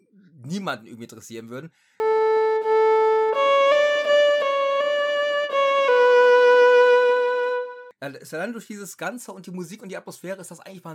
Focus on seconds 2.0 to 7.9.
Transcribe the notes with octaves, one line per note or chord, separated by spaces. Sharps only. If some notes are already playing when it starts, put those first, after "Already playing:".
Already playing: A4
A4
C#5
D5
D5
C#5
D5
C#5
B4